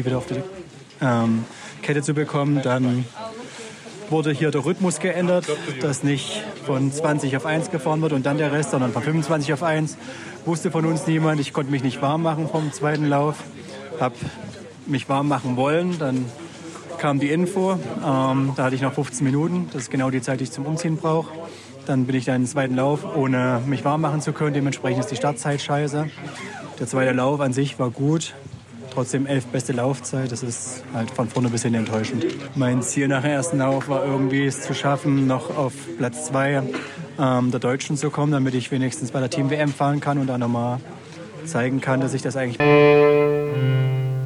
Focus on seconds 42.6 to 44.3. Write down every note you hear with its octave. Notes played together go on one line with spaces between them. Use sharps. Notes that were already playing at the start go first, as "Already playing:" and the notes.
Already playing: D3
C3